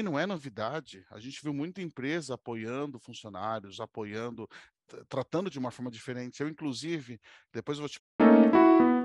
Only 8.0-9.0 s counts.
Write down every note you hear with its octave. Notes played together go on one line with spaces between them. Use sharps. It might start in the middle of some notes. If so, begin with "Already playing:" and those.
A3 A#3 C#4 D#4 A4
E4 F#4
B3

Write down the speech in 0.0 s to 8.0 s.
não é novidade. A gente viu muita empresa apoiando funcionários, apoiando tratando de uma forma diferente. Eu, inclusive, depois eu vou te